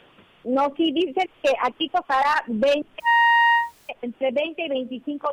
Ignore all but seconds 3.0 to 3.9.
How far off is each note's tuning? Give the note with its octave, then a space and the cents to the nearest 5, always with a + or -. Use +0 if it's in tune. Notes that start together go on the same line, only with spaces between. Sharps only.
A#5 +5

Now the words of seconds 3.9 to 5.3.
entre 20 y 25